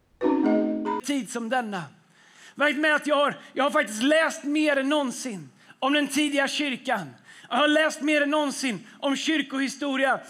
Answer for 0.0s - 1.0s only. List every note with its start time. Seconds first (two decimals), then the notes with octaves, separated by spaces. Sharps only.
0.21 C4 C#4 D#4 F#4 B4
0.43 A3 G#4 D#5
0.85 G#4 A#5 B5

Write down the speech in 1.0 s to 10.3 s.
tid som denna. Med att jag, har, jag har faktiskt läst mer än någonsin om den tidiga kyrkan. Jag har läst mer än någonsin om kyrkohistoria,